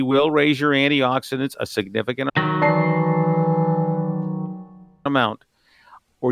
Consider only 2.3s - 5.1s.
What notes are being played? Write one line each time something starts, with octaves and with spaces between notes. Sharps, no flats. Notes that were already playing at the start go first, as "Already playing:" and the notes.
D#3 F#3 A#6
E3 D5 A5 C7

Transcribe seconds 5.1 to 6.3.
amount or